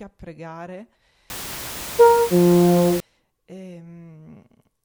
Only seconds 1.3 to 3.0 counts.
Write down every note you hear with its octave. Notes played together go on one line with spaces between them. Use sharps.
A#4
F3